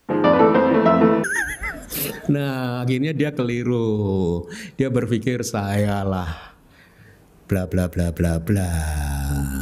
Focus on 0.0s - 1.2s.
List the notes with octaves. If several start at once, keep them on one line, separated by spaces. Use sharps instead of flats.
G#2 F3 G#3
F2 D5
B4
E3 A3 A4
F2 C5
E3 A3
F2 E5
E3 A3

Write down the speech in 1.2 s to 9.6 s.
nah akhirnya dia keliru, dia berpikir saya lah, bla bla bla bla bla,